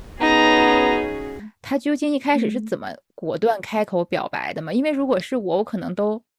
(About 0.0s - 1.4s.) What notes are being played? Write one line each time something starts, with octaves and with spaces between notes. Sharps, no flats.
B3 C#4 D#4 F#4 G#4 A#5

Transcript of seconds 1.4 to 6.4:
她究竟一开始是怎么果断开口表白的吗？因为如果是我，我可能都